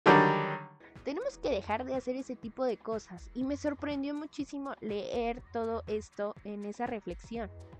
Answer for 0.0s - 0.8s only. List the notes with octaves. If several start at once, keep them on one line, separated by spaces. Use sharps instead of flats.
D3 D#3 F#3 G3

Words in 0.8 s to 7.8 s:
tenemos que dejar de hacer ese tipo de cosas. Y me sorprendió muchísimo leer todo esto en esa reflexión.